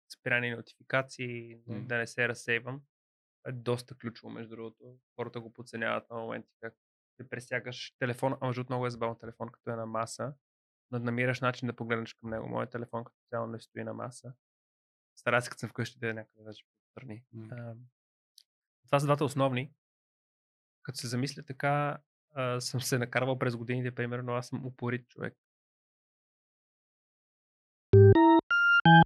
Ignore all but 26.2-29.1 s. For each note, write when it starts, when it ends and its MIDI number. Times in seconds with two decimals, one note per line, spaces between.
27.93 28.12 44
27.93 28.12 67
28.15 28.39 64
28.15 28.39 82
28.51 28.80 89
28.85 29.02 52
28.85 29.02 80
28.85 29.02 91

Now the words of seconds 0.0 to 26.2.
спирани нотификации, mm. да не се разсейвам. е доста ключово, между другото. Хората го подценяват на моменти, как се пресягаш телефон, а между много е забавно телефон, като е на маса, но намираш начин да погледнеш към него. Моят телефон като цяло не стои на маса. Стара се, като съм вкъщи, да е някъде вече страни. Mm. това са двата основни. Като се замисля така, а, съм се накарвал през годините, примерно, аз съм упорит човек.